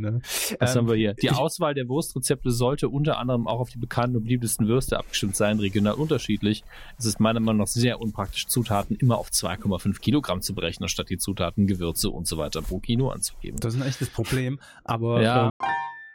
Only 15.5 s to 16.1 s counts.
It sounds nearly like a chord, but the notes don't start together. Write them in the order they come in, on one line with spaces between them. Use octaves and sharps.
C6 G5 A#5 A6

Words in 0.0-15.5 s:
Ne? Was Ähm, haben wir hier? Die ich- Auswahl der Wurstrezepte sollte unter anderem auch auf die bekannten und beliebtesten Würste abgestimmt sein, regional unterschiedlich. Es ist meiner Meinung nach sehr unpraktisch, Zutaten immer auf 2,5 Kilogramm zu berechnen, statt die Zutaten, Gewürze und so weiter pro Kilo anzugeben. Das ist ein echtes Problem, aber Ja.